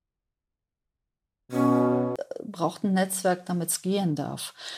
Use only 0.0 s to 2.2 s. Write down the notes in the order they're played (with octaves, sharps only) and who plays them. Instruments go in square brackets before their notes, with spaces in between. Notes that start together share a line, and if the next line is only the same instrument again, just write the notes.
[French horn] B2 [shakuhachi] C#4